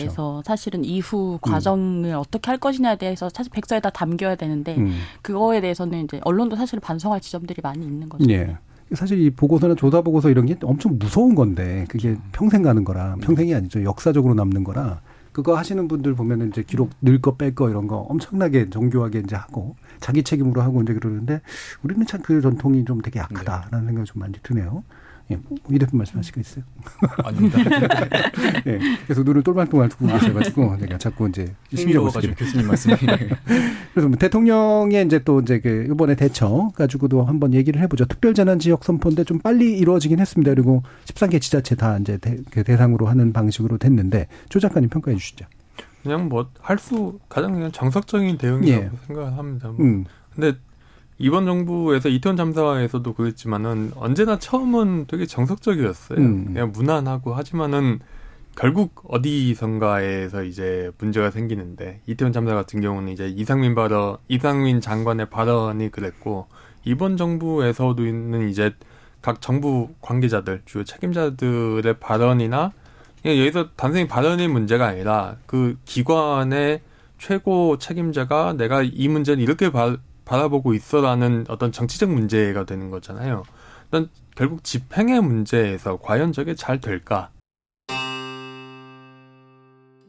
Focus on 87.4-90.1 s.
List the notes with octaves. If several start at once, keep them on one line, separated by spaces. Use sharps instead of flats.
C3 C4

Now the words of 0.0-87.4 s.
대해서 사실은 이후 음. 과정을 음. 어떻게 할 것이냐에 대해서 사실 백서에다 담겨야 되는데 음. 그거에 대해서는 이제 언론도 사실 반성할 지점들이 많이 있는 거죠. 예. 사실 이 보고서나 조사 보고서 이런 게 엄청 무서운 건데 그게 그렇죠. 평생 가는 거라 평생이 아니죠 역사적으로 남는 거라 그거 하시는 분들 보면은 이제 기록 늘 거 뺄 거 이런 거 엄청나게 정교하게 이제 하고 자기 책임으로 하고 이제 그러는데 우리는 참 그 전통이 좀 되게 약하다라는 네. 생각이 좀 많이 드네요. 예, 뭐이 대표 말씀하실 거 있어요? 아닙니다. 예, 그래서 눈을 똘말똘말 두고 계셔가지고 제가 자꾸 이제 신기로워가지고 교수님 말씀이. 그래서 뭐 대통령의 이제 또 이제 그 이번에 대처 가지고도 한번 얘기를 해보죠. 특별재난 지역 선포인데 좀 빨리 이루어지긴 했습니다. 그리고 13개 지자체 다 이제 대, 그 대상으로 하는 방식으로 됐는데 조 작가님 평가해 주시죠. 그냥 뭐 할 수 가장 그냥 정석적인 대응이라고 예. 생각을 합니다. 뭐. 음. 근데 이번 정부에서 이태원 참사에서도 그랬지만은 언제나 처음은 되게 정석적이었어요. 음. 그냥 무난하고 하지만은 결국 어디선가에서 이제 문제가 생기는데 이태원 참사 같은 경우는 이제 이상민 발언, 이상민 장관의 발언이 그랬고 이번 정부에서도는 이제 각 정부 관계자들 주요 책임자들의 발언이나 그냥 여기서 단순히 발언의 문제가 아니라 그 기관의 최고 책임자가 내가 이 문제는 이렇게 발, 바라보고 있어라는 어떤 정치적 문제가 되는 거잖아요. 일단 결국 집행의 문제에서 과연 저게 잘 될까?